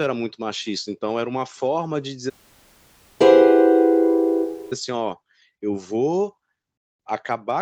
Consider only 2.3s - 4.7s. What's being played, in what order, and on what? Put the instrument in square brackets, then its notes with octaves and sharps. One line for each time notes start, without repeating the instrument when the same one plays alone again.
[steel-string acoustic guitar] E4 G4 G#4 B4 C5 F#5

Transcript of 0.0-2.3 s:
era muito machista. Então, era uma forma de dizer